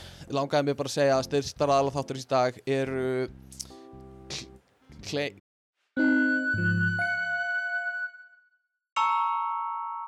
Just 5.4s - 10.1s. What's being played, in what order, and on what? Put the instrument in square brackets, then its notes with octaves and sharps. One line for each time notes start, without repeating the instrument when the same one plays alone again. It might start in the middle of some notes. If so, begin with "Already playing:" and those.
[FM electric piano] C4 D#4 [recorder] F#6
[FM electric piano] G#2 F3
F5 C#7
[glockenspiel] A5 A#5 C#6 E6 C#7 F7